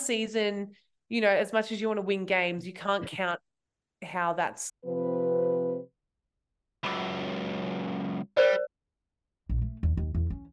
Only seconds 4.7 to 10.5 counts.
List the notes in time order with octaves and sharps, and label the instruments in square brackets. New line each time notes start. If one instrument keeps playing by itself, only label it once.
[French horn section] C3 F3 C4 B4
[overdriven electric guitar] C#2 F#2 [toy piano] B5 D6
[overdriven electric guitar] G3 [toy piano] A#4 C5 D5
[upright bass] A#1
A3
D#2
D#2
E2
C#4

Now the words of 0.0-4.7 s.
season, you know, as much as you want to win games, you can't count how that's